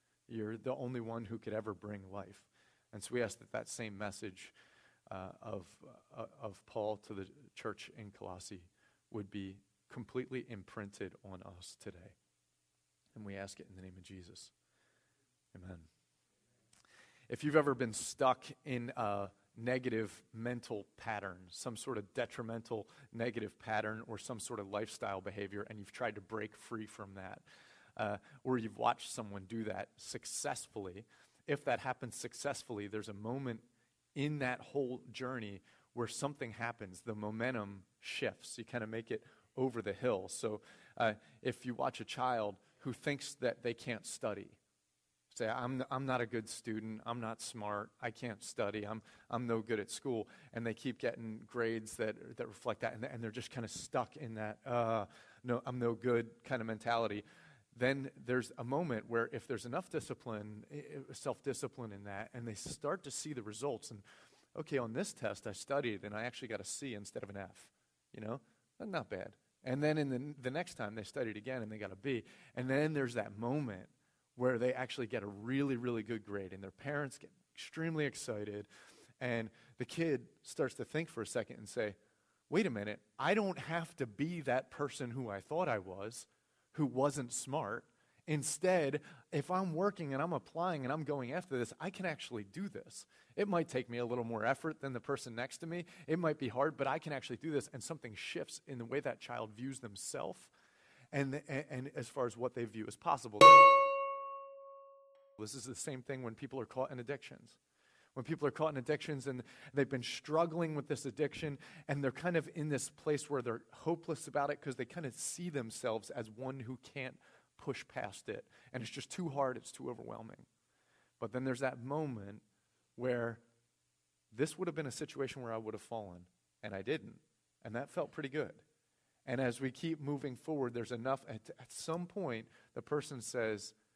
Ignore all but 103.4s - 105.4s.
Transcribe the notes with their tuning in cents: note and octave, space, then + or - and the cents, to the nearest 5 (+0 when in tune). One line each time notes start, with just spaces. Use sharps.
C#5 -15